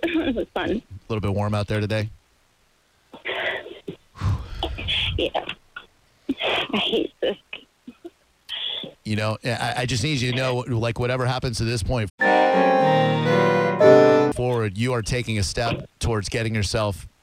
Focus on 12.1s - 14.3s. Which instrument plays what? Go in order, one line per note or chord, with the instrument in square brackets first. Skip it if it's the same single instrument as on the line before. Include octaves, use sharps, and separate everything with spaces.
[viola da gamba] G3 A#4 [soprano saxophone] C4 [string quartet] D#4 F#5 [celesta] A6
[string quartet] F#3 A3 C#4
[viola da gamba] A#2 D#3 [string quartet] G3 A#5
[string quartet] F#3 G3 F4 [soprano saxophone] B4
[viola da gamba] G#2 D4 [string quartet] C3 B3 [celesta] G4 D#5 [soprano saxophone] A4